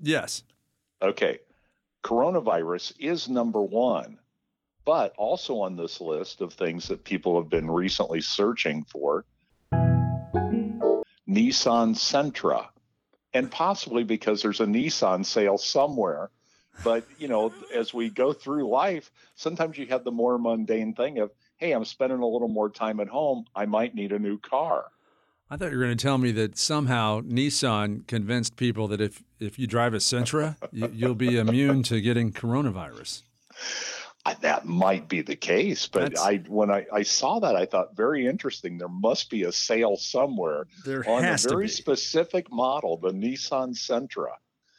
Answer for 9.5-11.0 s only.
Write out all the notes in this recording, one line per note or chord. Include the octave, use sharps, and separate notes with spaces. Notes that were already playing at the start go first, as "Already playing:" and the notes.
F#2 B2 E3 B3 E5 G#5
F#2 F4 G#4 F#5 G#5
G#3 A#3
E4 G4 A4 A#4 D5 E5